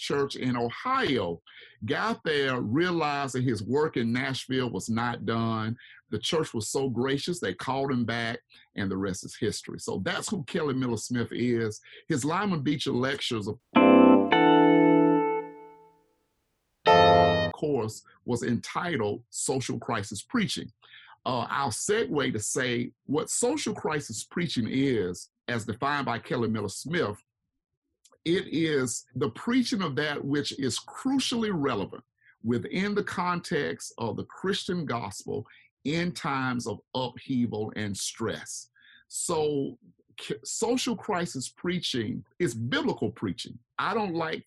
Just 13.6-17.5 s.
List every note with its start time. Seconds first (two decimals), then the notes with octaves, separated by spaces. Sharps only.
13.76 G2 A#3 C4 D4 E4
14.32 E3 D4 A4 F#5
16.87 E2 G2 F3 A4 D#5 A5